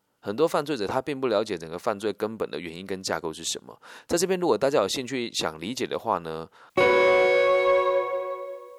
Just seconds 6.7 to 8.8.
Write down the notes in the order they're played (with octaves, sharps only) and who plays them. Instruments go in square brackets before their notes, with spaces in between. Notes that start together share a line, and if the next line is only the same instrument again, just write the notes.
[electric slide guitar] F#4 B4 [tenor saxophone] C#5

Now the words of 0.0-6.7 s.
很多犯罪者他并不了解整个犯罪根本的原因跟架构是什么。在这边，如果大家有兴趣想理解的话呢，